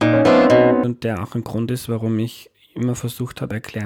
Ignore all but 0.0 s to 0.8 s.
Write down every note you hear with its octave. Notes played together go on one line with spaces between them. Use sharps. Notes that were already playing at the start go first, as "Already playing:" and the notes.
A#2 D#4
C#4
F3 A3 B3 D4 F4
C4
B2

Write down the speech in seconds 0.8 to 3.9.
und der auch ein Grund ist, warum ich immer versucht habe, Erklär